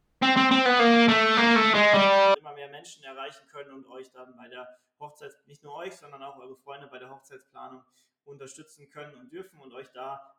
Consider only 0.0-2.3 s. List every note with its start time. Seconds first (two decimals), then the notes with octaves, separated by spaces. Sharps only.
0.22 C4
0.37 C4
0.51 C4
0.65 B3
0.79 A#3
1.08 A3
1.37 A#3
1.56 A3
1.74 G#3
1.94 G3